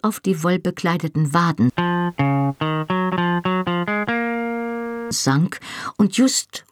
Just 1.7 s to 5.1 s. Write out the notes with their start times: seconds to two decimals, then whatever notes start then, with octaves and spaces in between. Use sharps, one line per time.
1.78 F3
2.19 C#3
2.61 D#3
2.90 F#3
3.12 F#3
3.18 F3
3.45 F#3
3.67 F3
3.88 G#3
4.08 A#3